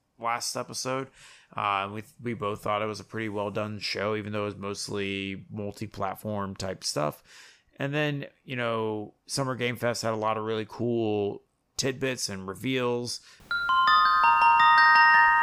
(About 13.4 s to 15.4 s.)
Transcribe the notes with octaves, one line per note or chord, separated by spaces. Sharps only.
F6
C6
D#6 A6
G6
A#5
A#5
D#6 A#6
G6 A#6
A#5 A#6
A#5 A6